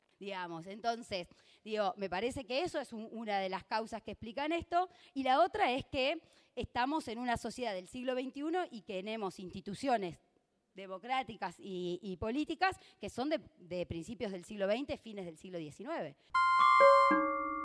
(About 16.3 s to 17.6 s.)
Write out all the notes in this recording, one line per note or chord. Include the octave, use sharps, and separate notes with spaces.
C6 F6
C#6 D6 C7
C#5
D4 D#4